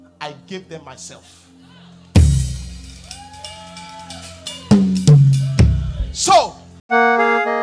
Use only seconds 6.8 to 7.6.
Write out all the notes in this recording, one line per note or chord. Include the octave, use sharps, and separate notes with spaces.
A#3 F#5
G#4 F5
A#3 D#5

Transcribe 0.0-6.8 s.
I gave them myself. So,